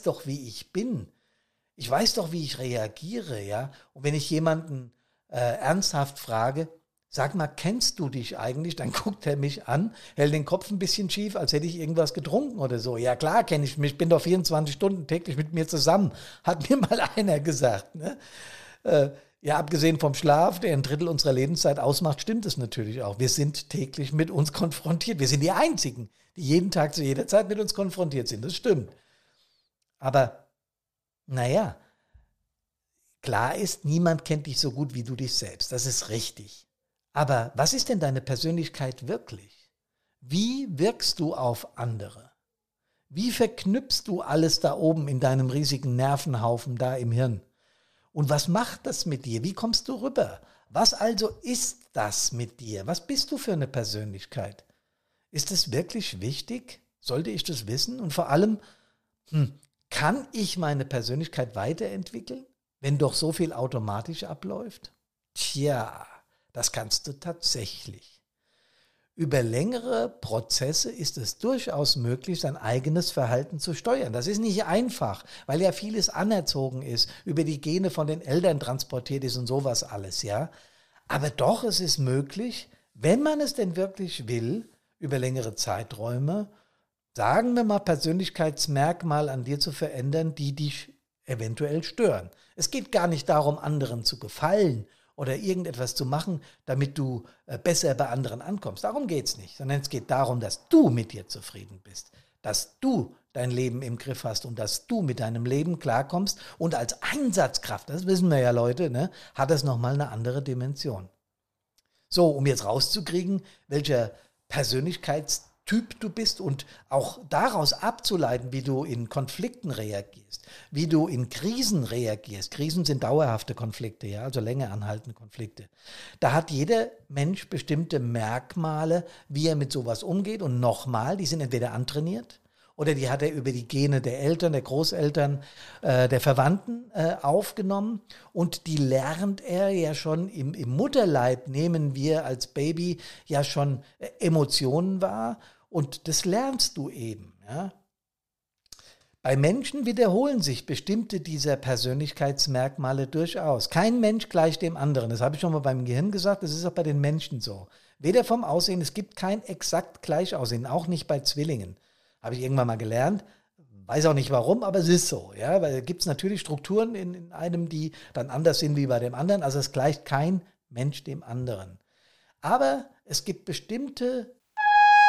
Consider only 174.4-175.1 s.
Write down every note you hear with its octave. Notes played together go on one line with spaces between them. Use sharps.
G#5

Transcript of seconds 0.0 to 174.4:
doch, wie ich bin. Ich weiß doch, wie ich reagiere, ja. Und wenn ich jemanden äh, ernsthaft frage, sag mal, kennst du dich eigentlich? Dann guckt er mich an, hält den Kopf ein bisschen schief, als hätte ich irgendwas getrunken oder so. Ja klar, kenne ich mich, bin doch 24 Stunden täglich mit mir zusammen, hat mir mal einer gesagt. Ne? Äh, ja, abgesehen vom Schlaf, der ein Drittel unserer Lebenszeit ausmacht, stimmt es natürlich auch. Wir sind täglich mit uns konfrontiert. Wir sind die Einzigen, die jeden Tag zu jeder Zeit mit uns konfrontiert sind. Das stimmt. Aber, naja, klar ist, niemand kennt dich so gut wie du dich selbst. Das ist richtig. Aber was ist denn deine Persönlichkeit wirklich? Wie wirkst du auf andere? Wie verknüpfst du alles da oben in deinem riesigen Nervenhaufen da im Hirn? Und was macht das mit dir? Wie kommst du rüber? Was also ist das mit dir? Was bist du für eine Persönlichkeit? Ist es wirklich wichtig? Sollte ich das wissen? Und vor allem, hm, kann ich meine Persönlichkeit weiterentwickeln, wenn doch so viel automatisch abläuft? Tja, das kannst du tatsächlich. Über längere Prozesse ist es durchaus möglich, sein eigenes Verhalten zu steuern. Das ist nicht einfach, weil ja vieles anerzogen ist, über die Gene von den Eltern transportiert ist und sowas alles, ja. Aber doch, es ist möglich, wenn man es denn wirklich will, über längere Zeiträume, sagen wir mal, Persönlichkeitsmerkmal an dir zu verändern, die dich eventuell stören. Es geht gar nicht darum, anderen zu gefallen oder irgendetwas zu machen, damit du äh, besser bei anderen ankommst. Darum geht es nicht, sondern es geht darum, dass du mit dir zufrieden bist, dass du dein Leben im Griff hast und dass du mit deinem Leben klarkommst. Und als Einsatzkraft, das wissen wir ja Leute, ne, hat das nochmal eine andere Dimension. So, um jetzt rauszukriegen, welcher Persönlichkeits Typ du bist und auch daraus abzuleiten, wie du in Konflikten reagierst, wie du in Krisen reagierst. Krisen sind dauerhafte Konflikte, ja, also länger anhaltende Konflikte. Da hat jeder Mensch bestimmte Merkmale, wie er mit sowas umgeht und nochmal, die sind entweder antrainiert oder die hat er über die Gene der Eltern, der Großeltern, äh, der Verwandten äh, aufgenommen und die lernt er ja schon im, im Mutterleib, nehmen wir als Baby ja schon äh, Emotionen wahr und das lernst du eben. Ja? Bei Menschen wiederholen sich bestimmte dieser Persönlichkeitsmerkmale durchaus. Kein Mensch gleicht dem anderen. Das habe ich schon mal beim Gehirn gesagt, das ist auch bei den Menschen so. Weder vom Aussehen, es gibt kein exakt Gleichaussehen, auch nicht bei Zwillingen. Habe ich irgendwann mal gelernt. Weiß auch nicht warum, aber es ist so, ja, weil gibt es natürlich Strukturen in, in einem, die dann anders sind wie bei dem anderen. Also es gleicht kein Mensch dem anderen. Aber es gibt bestimmte